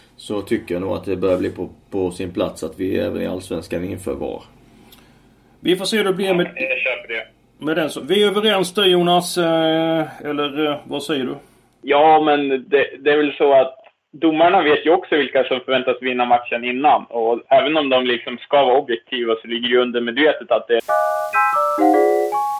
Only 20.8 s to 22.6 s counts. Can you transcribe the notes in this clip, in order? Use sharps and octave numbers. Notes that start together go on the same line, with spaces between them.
D#5 F5 G#5 D6 F#6
G#5 C6 E6 G6 B6 D#7
D5 A#5 D6 E6
D#4 G4 C5 F5 F#5
F4 G#4 C5 D5 F#5 B6
G#5 C#6